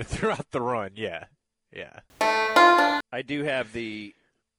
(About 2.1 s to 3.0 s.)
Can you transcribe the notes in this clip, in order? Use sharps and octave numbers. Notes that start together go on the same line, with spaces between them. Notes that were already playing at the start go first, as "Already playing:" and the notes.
A3
F4
D4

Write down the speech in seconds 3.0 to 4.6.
I do have the